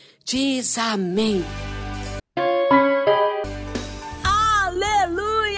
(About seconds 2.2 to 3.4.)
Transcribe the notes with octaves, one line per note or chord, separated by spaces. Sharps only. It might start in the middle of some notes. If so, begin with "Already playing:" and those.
F4 C#5
C#4 B5 B6
G4 G#4 D#5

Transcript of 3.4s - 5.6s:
Aleluia!